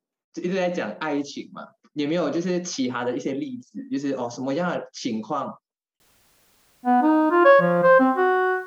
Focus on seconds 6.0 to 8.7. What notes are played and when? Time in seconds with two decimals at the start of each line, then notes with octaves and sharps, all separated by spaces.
6.86 B3
7.02 D#4
7.31 F4
7.45 C#5
7.62 F3
7.83 C5
8.00 C4
8.16 F#4